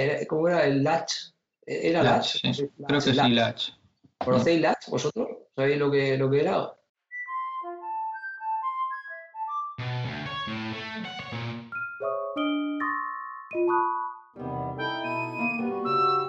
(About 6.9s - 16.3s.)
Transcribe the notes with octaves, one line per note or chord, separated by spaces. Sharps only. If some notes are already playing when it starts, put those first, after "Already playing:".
B6
C6
F4
A5
G6
A5
C6
G#6
E5
A5
D6
B2
D2
C#5
A2
A3
F#5
C#5
A#2
F6 D#7
G#4 C5 C#5 E5 C#6 D#6
D4 D#5 D#6 F6 D7 G7
C6 C#6 D#6 E6 A6 A#6
F4 D#5 D#7
A5 B5 C#6 D#6 F#6
E2 C3 D#3 G3 B3
D#4 E4 A4 G5
B2 D#7
D#3 A#3 F5
G2 G3 A#3 B3 F#4
G2 C#3 E6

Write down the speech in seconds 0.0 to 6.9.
¿cómo era? El Latch. ¿Era Latch? Creo que sí, Latch. ¿Conocéis Latch vosotros? ¿Sabéis lo que, lo que era,